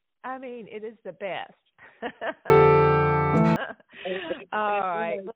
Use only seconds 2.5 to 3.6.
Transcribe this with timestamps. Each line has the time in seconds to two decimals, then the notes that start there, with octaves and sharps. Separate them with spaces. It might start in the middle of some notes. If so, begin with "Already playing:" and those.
Already playing: F2 D3 F3 G4 A4
3.33 E3 A3